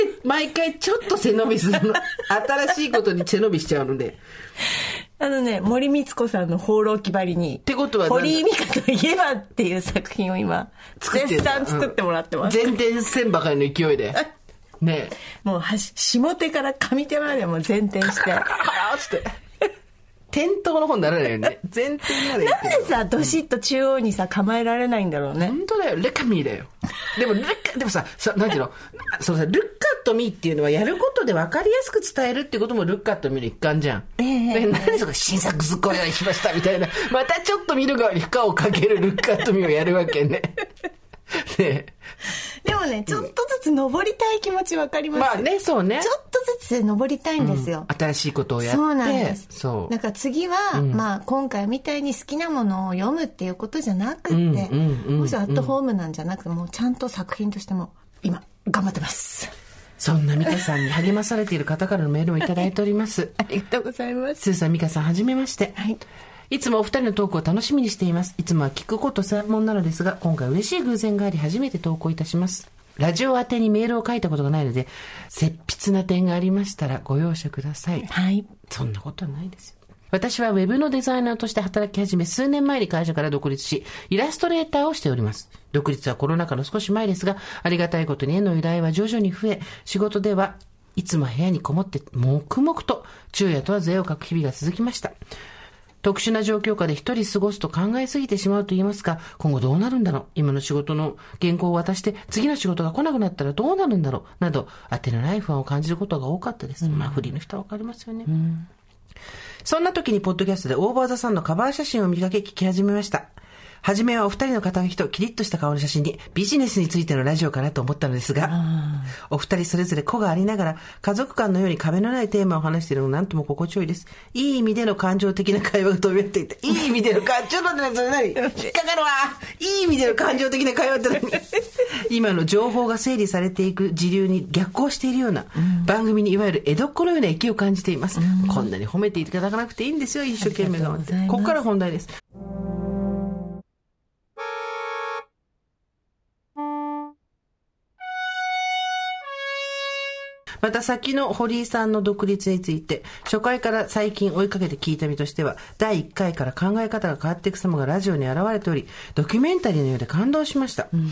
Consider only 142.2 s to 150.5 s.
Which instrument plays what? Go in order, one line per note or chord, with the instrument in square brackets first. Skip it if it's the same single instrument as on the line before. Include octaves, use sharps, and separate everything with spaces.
[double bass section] B1 F3 G3
[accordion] A4 A#4 C#5 G#5 C#6 D6
[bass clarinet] D4
[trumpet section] F#5
C#5